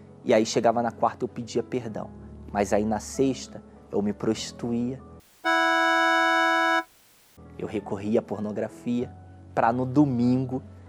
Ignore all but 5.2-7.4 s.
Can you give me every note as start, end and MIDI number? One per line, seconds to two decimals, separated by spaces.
5.45 6.79 64
5.45 6.79 78